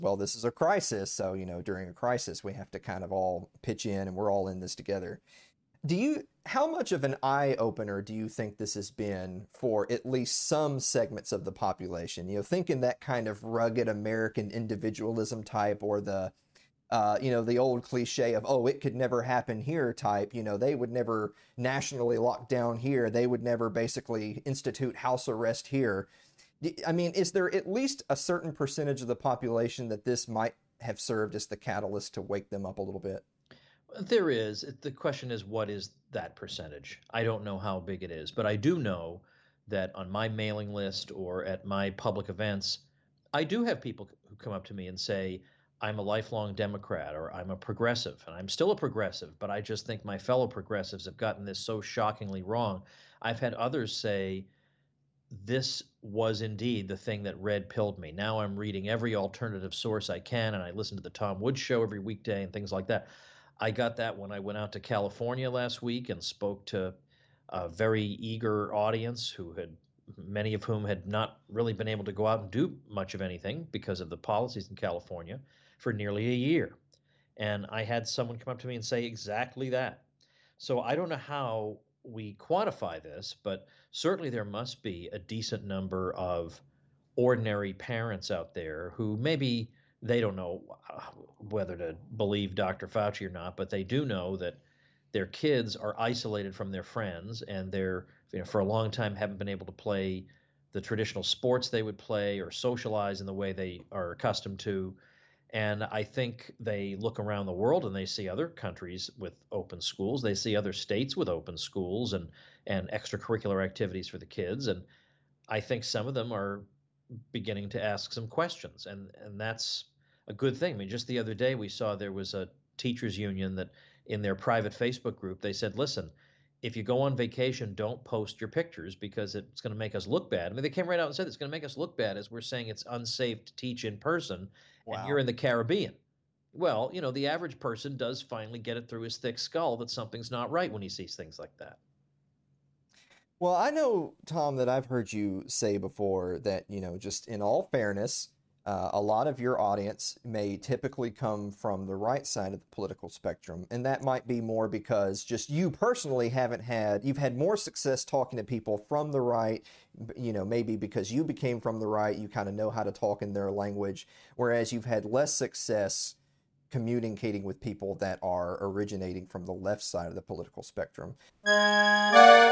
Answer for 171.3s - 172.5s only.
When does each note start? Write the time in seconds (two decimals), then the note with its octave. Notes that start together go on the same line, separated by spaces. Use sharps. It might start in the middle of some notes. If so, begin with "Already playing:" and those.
171.46 G#3 G#6
172.12 A#3 D5 F#5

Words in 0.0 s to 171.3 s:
well, this is a crisis. So, you know, during a crisis, we have to kind of all pitch in and we're all in this together. Do you, how much of an eye opener do you think this has been for at least some segments of the population? You know, thinking that kind of rugged American individualism type or the, uh, you know, the old cliche of, oh, it could never happen here type, you know, they would never nationally lock down here. They would never basically institute house arrest here. I mean, is there at least a certain percentage of the population that this might have served as the catalyst to wake them up a little bit? There is. The question is, what is that percentage? I don't know how big it is, but I do know that on my mailing list or at my public events, I do have people who come up to me and say, I'm a lifelong Democrat or I'm a progressive, and I'm still a progressive, but I just think my fellow progressives have gotten this so shockingly wrong. I've had others say, this was indeed the thing that red pilled me. Now I'm reading every alternative source I can, and I listen to the Tom Woods show every weekday and things like that. I got that when I went out to California last week and spoke to a very eager audience who had many of whom had not really been able to go out and do much of anything because of the policies in California for nearly a year. And I had someone come up to me and say exactly that. So I don't know how we quantify this, but certainly there must be a decent number of ordinary parents out there who maybe they don't know uh, whether to believe Dr. Fauci or not, but they do know that their kids are isolated from their friends and they're you know for a long time haven't been able to play the traditional sports they would play or socialize in the way they are accustomed to and I think they look around the world and they see other countries with open schools. They see other states with open schools and, and extracurricular activities for the kids. And I think some of them are beginning to ask some questions. And, and that's a good thing. I mean, just the other day, we saw there was a teachers union that in their private Facebook group, they said, listen, if you go on vacation, don't post your pictures because it's going to make us look bad. I mean, they came right out and said it's going to make us look bad as we're saying it's unsafe to teach in person, wow. and you're in the Caribbean. Well, you know, the average person does finally get it through his thick skull that something's not right when he sees things like that. Well, I know, Tom, that I've heard you say before that, you know, just in all fairness, uh, a lot of your audience may typically come from the right side of the political spectrum. And that might be more because just you personally haven't had, you've had more success talking to people from the right, you know, maybe because you became from the right, you kind of know how to talk in their language, whereas you've had less success communicating with people that are originating from the left side of the political spectrum.